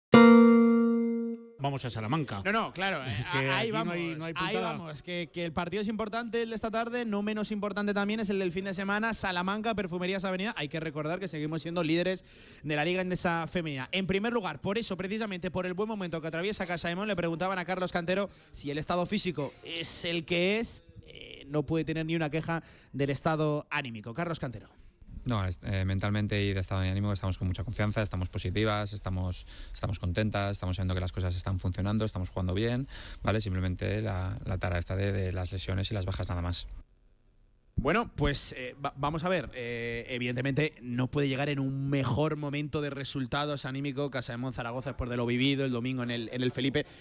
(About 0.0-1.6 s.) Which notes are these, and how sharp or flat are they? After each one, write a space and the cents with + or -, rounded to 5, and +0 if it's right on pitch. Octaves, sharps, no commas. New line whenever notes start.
A#3 -10 B4 +0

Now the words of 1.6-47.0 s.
vamos a Salamanca. No, no, claro, es que ahí vamos. ahí vamos, que, que, el partido es importante el de esta tarde, no menos importante también es el del fin de semana, Salamanca, Perfumerías Avenida. Hay que recordar que seguimos siendo líderes de la Liga Endesa Femenina. En primer lugar, por eso, precisamente por el buen momento que atraviesa Casa Mon, le preguntaban a Carlos Cantero, si el estado físico es el que es, eh, no puede tener ni una queja del estado anímico. Carlos Cantero. No, eh, mentalmente y de estado de ánimo estamos con mucha confianza, estamos positivas, estamos, estamos contentas, estamos viendo que las cosas están funcionando, estamos jugando bien, ¿vale? Simplemente la, tara está de las lesiones y las bajas nada más. Bueno, pues eh, vamos a ver. Eh, evidentemente no puede llegar en un mejor momento de resultados anímico Casa de Monzaragoza después de lo vivido el domingo en el, en el Felipe.